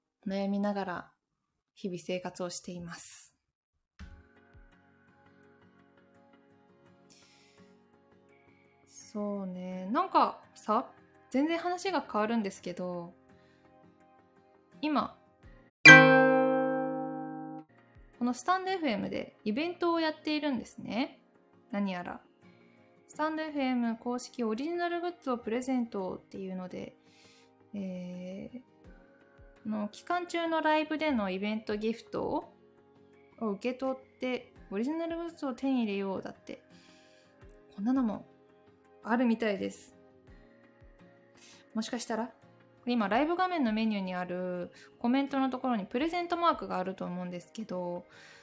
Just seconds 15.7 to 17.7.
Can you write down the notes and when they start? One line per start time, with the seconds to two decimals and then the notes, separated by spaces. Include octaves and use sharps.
15.85 D#3 C4 G6 B6 D7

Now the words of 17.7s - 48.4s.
このスタンド FM でイベントをやっているんですね。何やら。スタンド FM 公式オリジナルグッズをプレゼントっていうので、えー、の期間中のライブでのイベントギフトを受け取ってオリジナルグッズを手に入れようだって。こんなのもあるみたいです。もしかしたら今ライブ画面のメニューにあるコメントのところにプレゼントマークがあると思うんですけど、